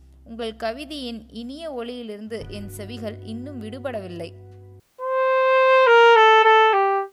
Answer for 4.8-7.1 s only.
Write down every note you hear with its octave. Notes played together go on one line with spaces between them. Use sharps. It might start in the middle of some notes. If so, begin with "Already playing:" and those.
C5
A#4
A4
A4
G4